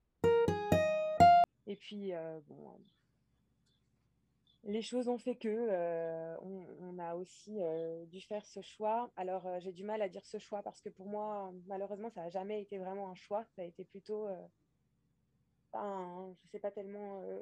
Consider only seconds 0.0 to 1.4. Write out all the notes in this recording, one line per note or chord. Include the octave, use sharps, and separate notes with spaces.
A#4
G#4
D#5
F5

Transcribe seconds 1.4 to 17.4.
Et puis, euh, bon, les choses ont fait que euh, on, a aussi dû faire ce choix. Alors, j'ai du mal à dire ce choix parce que pour moi, malheureusement, ça n'a jamais été vraiment un choix. Ça a été plutôt, je ne sais pas tellement